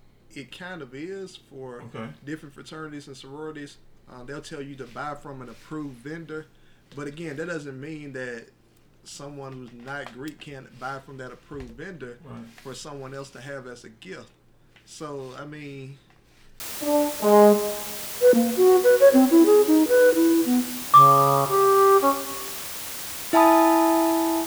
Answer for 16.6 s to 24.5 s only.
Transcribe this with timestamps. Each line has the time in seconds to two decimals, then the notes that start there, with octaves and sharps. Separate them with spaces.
16.82 D4
17.22 G#3
18.21 B4
18.34 A#3
18.56 F#4
18.84 B4
19.00 C#5
19.13 C4
19.31 E4
19.46 G#4
19.67 D#4
19.88 B4
20.15 E4
20.46 B3
20.94 C#3 D6
21.48 G4
22.02 C#4
23.33 E4 E5 G#5 A5 B5 D#6